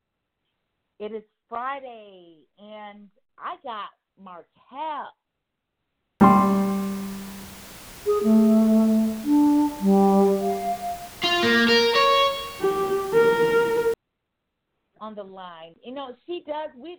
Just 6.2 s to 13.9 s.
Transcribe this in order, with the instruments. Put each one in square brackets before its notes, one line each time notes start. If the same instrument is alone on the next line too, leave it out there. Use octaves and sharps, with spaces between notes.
[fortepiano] G3 C6
[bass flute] G#4
A3
D4
G3
F5
[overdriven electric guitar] F4
A#3
A#4
C#5
[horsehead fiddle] G4
A#4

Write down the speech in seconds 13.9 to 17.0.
on the line. You know, she does. We're